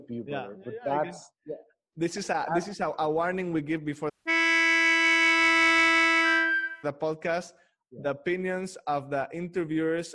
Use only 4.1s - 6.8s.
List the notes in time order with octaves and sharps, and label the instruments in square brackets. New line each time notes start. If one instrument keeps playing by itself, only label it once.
[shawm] E4 [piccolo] C#7
[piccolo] G6